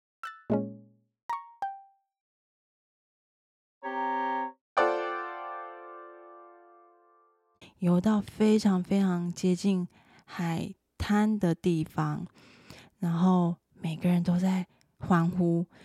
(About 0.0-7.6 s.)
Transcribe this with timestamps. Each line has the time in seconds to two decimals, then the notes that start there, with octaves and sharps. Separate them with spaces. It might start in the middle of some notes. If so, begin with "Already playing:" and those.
0.23 E6 F#6 A6
0.50 A#2 G#3 C#4
1.29 A#5 C#6
1.62 G5
3.83 C4 G4 C#5 A#5
4.77 F4 A4 C5 D5 F#5 G5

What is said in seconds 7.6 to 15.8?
游到非常非常接近海滩的地方，然后每个人都在欢呼，